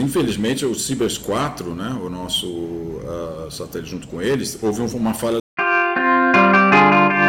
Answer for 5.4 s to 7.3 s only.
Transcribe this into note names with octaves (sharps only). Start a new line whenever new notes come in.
F4 G4
C4 F4
G3 F4
G4
D3 F4 G#4
F4
F4 G4